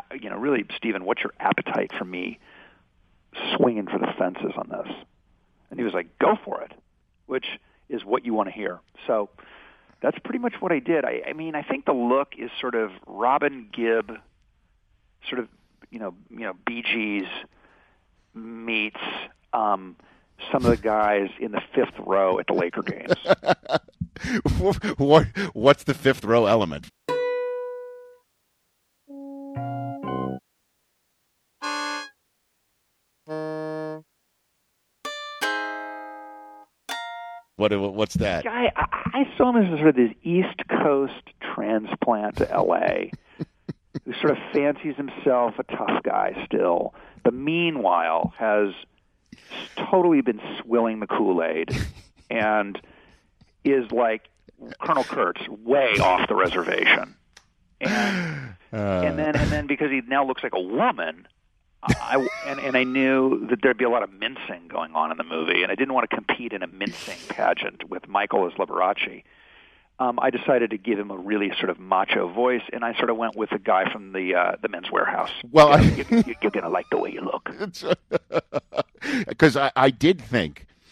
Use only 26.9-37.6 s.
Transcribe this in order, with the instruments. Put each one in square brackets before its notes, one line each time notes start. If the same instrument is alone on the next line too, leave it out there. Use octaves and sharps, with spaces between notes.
[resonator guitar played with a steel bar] B4
[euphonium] C#4
[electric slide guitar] B2 [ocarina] F5
[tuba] C2 [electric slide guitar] G3 F#5 [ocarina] C6
[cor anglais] D4 [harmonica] G#4 C5 C#5 [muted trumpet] G#5
[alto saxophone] D#3
[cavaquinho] D5
D#4 G#4 C5 E5
F5 A#5